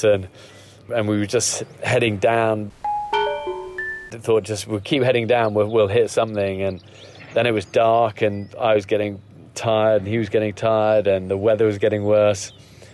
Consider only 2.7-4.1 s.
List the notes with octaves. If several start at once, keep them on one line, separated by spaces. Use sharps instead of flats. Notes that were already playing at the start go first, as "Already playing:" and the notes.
G#5
G#4 A5 A#5 F#6 D7 G7
D5
F#4
A6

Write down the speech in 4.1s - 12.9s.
Thought just we'll keep heading down. We'll, we'll hit something, and then it was dark, and I was getting tired, and he was getting tired, and the weather was getting worse.